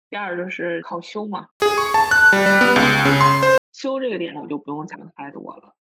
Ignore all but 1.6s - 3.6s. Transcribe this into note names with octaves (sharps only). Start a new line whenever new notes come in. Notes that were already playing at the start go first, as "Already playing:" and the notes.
G#4
C#6
A5
F#6
G3
G3
B3
C#2
C#3
C6
C5